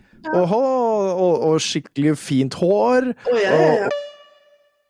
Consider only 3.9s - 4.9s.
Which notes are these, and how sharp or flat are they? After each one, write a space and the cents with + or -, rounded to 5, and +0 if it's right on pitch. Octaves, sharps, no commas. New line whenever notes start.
D5 -25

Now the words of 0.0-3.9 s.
Åhå, og, og skikkelig fint hår, oh, ja, ja, og, ja.